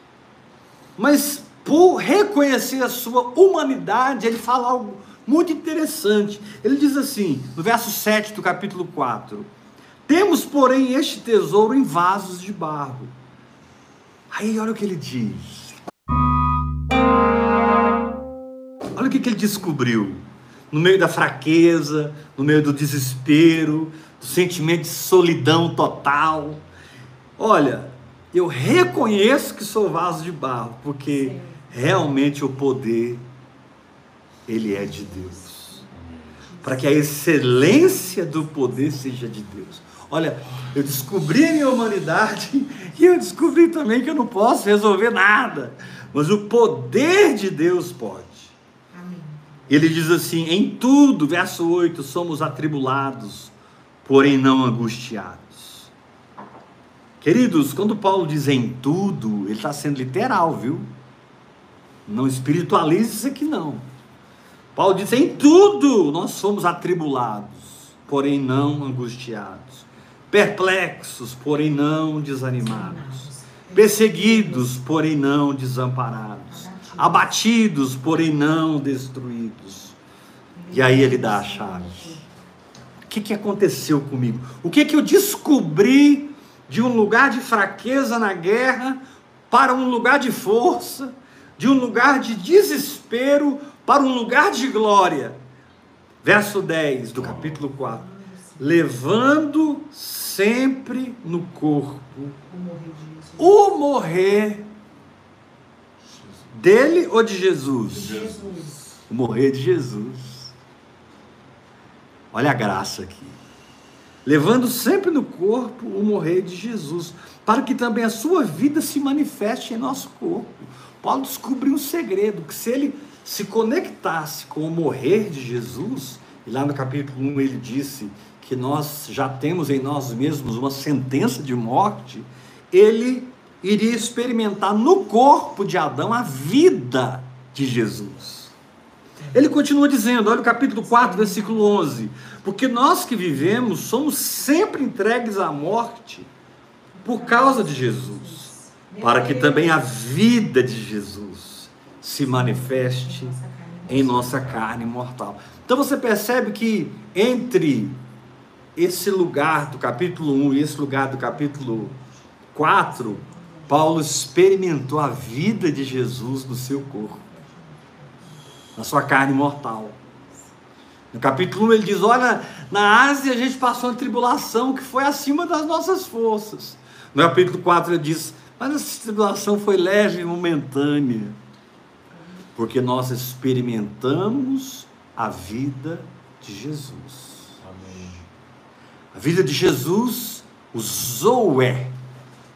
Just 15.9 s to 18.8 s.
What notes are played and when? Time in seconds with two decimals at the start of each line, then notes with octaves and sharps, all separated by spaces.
16.09 D2 B3 B5 C#6 D#6
16.91 G#3 A#3 C4